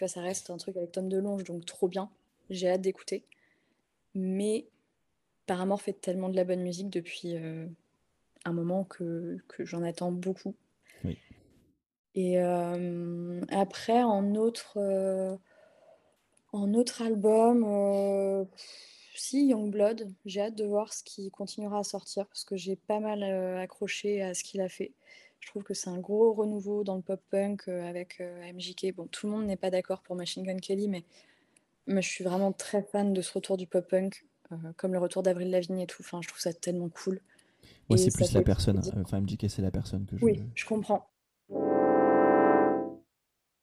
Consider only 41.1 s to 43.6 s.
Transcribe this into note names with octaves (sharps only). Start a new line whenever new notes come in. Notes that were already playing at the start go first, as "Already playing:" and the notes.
C#2 G#2 D3 G3 C4 E4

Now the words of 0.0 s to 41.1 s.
vois, ça reste un truc avec Tom DeLonge, donc trop bien. J'ai hâte d'écouter. Mais Paramore fait tellement de la bonne musique depuis euh, un moment que, que j'en attends beaucoup. Oui. Et euh, après, en autre, en autre album, si, Youngblood, j'ai hâte de voir ce qui continuera à sortir parce que j'ai pas mal euh, accroché à ce qu'il a fait. Je trouve que c'est un gros renouveau dans le pop-punk euh, avec euh, MJK. Bon, tout le monde n'est pas d'accord pour Machine Gun Kelly, mais je suis vraiment très fan de ce retour du pop-punk, comme le retour d'Avril Lavigne et tout. Enfin, je trouve ça tellement cool. Moi, c'est plus la personne. Hein. Enfin, MJK, c'est la personne que je. Oui, je comprends.